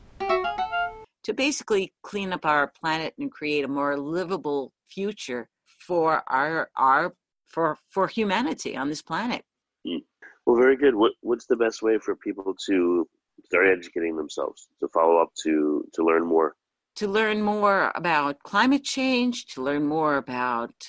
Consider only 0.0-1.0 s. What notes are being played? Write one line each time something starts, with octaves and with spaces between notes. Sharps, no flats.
G4
F#4 E5
G#4 F5
A4 F#5
F5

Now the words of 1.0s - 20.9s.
to basically clean up our planet and create a more livable future for our our for for humanity on this planet. Hmm. Well, very good. What what's the best way for people to start educating themselves to follow up to to learn more. To learn more about climate change to learn more about